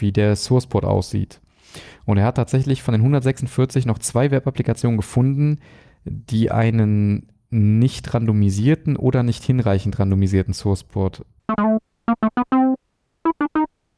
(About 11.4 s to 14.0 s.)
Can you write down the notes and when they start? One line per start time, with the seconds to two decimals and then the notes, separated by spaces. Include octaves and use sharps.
11.49 A3
11.58 G#3
11.64 A3
12.08 A#3
12.23 A3
12.37 B3
12.52 C4
13.25 E4
13.41 D4
13.55 D#4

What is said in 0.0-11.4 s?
wie der Sourceport aussieht. Und er hat tatsächlich von den 146 noch zwei Web-Applikationen gefunden, die einen nicht randomisierten oder nicht hinreichend randomisierten Sourceport